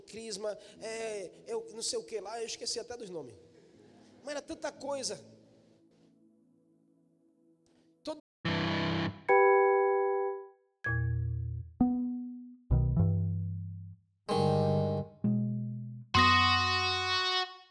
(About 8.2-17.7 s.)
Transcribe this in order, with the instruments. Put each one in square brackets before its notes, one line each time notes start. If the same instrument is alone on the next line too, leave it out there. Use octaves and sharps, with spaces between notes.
[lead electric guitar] G2 E3
[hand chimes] G4 B4 G5 B5 G#6 C#7
[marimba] E2 A#2 G#6
[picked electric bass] B3
B1 B2 D#3
G2 E3
[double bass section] G2 D3 G3 [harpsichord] D#3 G#3
[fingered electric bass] B2 G#3
[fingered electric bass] F#2 B3 [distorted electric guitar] F#4 [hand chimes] C6 D#6 A#6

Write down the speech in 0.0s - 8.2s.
crisma, é, eu não sei o que lá, eu esqueci até dos nomes. Mas era tanta coisa. Todo